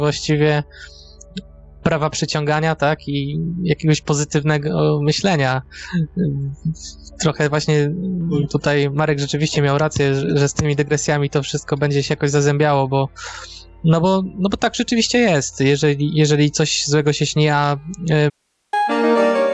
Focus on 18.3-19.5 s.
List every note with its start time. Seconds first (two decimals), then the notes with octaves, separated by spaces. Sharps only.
18.73 G#5
18.89 A#3 D4
19.03 D#4
19.15 G3 A#3 D4 D5
19.35 C#5